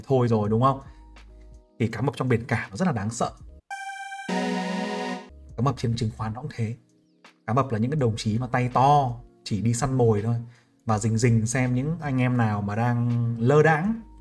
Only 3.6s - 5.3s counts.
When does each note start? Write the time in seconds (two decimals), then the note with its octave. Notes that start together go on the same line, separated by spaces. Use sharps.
3.71 G5
4.28 F#3 G#3 B3 A#5